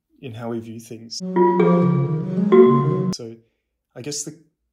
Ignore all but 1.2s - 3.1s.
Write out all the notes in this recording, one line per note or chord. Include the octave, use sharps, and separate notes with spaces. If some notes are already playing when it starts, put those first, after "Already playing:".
Already playing: F#3
F4
F3 G#4
C#3
D#3
F#3
G#3
A#3 F#4
C#3
D#3
F#3